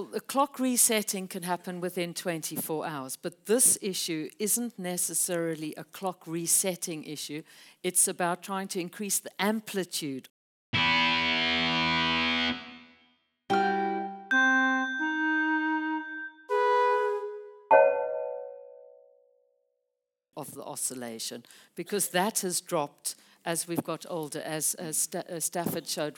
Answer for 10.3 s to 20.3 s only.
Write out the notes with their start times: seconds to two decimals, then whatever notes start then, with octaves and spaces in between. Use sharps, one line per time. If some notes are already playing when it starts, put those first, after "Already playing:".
10.74 B3 E4
13.50 G3 E4 F#4 G5 F6
14.31 C4 G6
14.99 D#4
16.50 G#4 B4
17.71 B4 C#5 D#5 F#5 A5